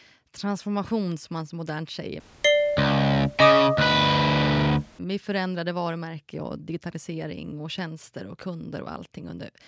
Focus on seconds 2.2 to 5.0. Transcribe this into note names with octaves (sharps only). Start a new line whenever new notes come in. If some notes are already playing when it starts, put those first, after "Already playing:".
D5 C7 G7
C#2
C#3 D#5 D6 D#6
D2 B4 F#6